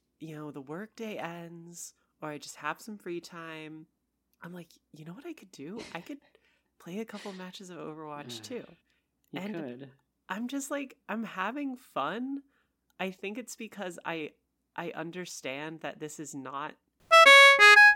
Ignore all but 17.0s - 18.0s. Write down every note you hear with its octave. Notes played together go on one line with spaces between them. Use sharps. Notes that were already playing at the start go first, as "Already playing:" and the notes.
E5
C#5
G#4
G#5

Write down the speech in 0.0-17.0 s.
you know, the workday ends or I just have some free time, I'm like, you know what I could do? I could play a couple matches of Overwatch 2. You And- could. I'm just like I'm having fun. I think it's because I I understand that this is not